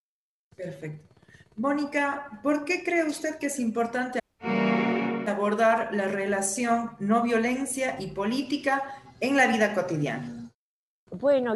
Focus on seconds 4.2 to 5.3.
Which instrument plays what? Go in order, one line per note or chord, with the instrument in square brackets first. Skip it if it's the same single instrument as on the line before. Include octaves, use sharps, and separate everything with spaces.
[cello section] C#3 E3 G3 A#3 F#4 A#4